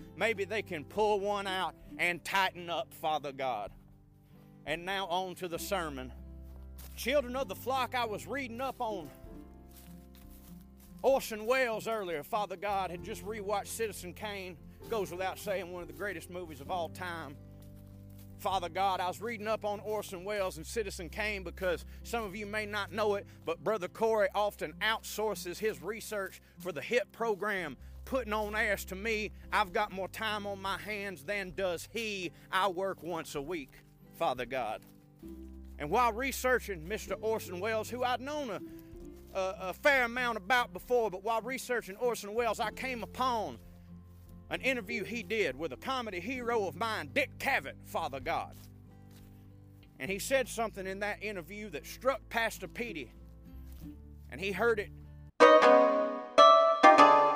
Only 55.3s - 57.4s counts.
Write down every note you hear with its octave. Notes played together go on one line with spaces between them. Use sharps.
D#4 B4 C#5 D#5
G#3 B3 C#4
D5 E5
D#4 F4 G4
D3 G#4 D5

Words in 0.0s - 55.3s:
maybe they can pull one out and tighten up, Father God. And now on to the sermon. Children of the flock, I was reading up on Orson Welles earlier. Father God had just rewatched Citizen Kane. Goes without saying, one of the greatest movies of all time. Father God, I was reading up on Orson Welles and Citizen Kane because some of you may not know it, but Brother Corey often outsources his research for the HIT program, putting on airs to me. I've got more time on my hands than does he. I work once a week, Father God. And while researching Mr. Orson Welles, who I'd known a, a, a fair amount about before, but while researching Orson Welles, I came upon an interview he did with a comedy hero of mine, Dick Cavett, Father God. And he said something in that interview that struck Pastor Petey. And he heard it